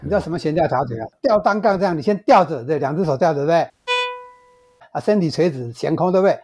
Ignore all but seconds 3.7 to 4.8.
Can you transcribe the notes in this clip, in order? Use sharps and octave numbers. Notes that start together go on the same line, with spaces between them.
B4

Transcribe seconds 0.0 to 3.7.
你知道什么悬吊抬腿啊？吊单杠这样，你先吊着，对，两只手吊着，对不对？